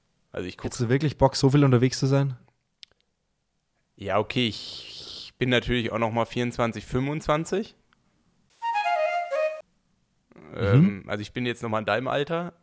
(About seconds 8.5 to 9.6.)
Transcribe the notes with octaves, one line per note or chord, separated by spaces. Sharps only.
A#5
G#5
F5
D#5
F5
C#5
D#5